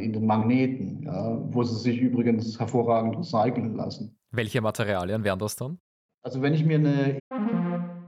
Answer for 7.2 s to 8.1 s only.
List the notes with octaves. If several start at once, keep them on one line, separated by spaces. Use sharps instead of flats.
C4
G#3
A#3
F3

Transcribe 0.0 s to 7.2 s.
in den Magneten, ja, wo sie sich übrigens hervorragend recyceln lassen. Welche Materialien wären das dann? Also wenn ich mir eine